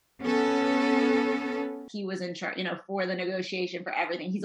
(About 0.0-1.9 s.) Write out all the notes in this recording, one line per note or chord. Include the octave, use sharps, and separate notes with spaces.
B3 C#4 A4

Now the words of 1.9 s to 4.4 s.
he was in charge, you know, for the negotiation for everything. He's